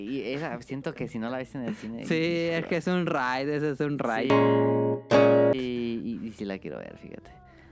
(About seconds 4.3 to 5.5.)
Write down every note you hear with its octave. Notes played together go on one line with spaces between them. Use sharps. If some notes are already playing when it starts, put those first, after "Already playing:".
Already playing: A#2 G#3 C#4
A#2 G#3 C#4